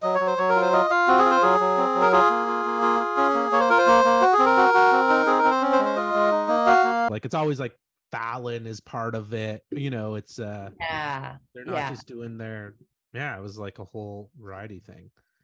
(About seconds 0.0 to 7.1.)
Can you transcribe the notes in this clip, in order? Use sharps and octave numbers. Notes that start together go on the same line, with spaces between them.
F#3 D#5
C#5
F#3
C5
F#3 C#5
A#4
F4
C5
F4 D#5
F4 F5
C4 F#4
G#4
F4
C5
F#3 G#4
F#3
C4
F#3
A#4
F4 G#4
A#3
F4
A#3
F4
F4
C#4
A#3
A#3 C#5
C5
F4 A#4
C5
A#3
A#3
F#4
G#4
C4
A#4
F#4
F#4
C4
D#4
C4 G#4
A#4
C4
C5
C#4
C5
G#3
C5
F4 D#5
G#3
D#4
A#3
F#4 F5
A#3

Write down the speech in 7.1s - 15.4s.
Like it's always like Fallon is part of it. You know, it's uh yeah, they're not yeah. just doing their yeah, it was like a whole variety thing.